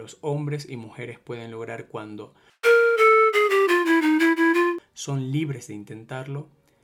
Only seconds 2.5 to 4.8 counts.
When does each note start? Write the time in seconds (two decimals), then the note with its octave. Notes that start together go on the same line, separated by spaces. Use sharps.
2.64 A#4
2.98 A4
3.33 G#4
3.50 G4
3.68 F4
3.86 E4
4.02 D#4
4.20 E4
4.37 E4
4.54 F4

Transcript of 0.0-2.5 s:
los hombres y mujeres pueden lograr cuando